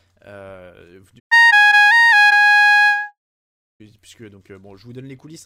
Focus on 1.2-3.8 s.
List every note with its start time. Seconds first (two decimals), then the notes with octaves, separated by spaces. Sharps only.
1.32 A#5
1.52 G#5
1.73 G#5
1.92 A#5
2.13 G#5
2.32 G#5